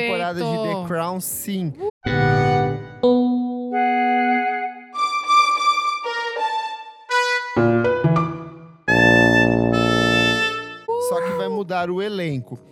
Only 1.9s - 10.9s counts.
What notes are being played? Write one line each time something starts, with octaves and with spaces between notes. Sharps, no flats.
A#1 G#2 D3 B3 G4 F#5
B3
G#4 F#5
D6
D6
D6
A#4
A5
B4
A#2
B4
E3
D6
A#1 A5
A4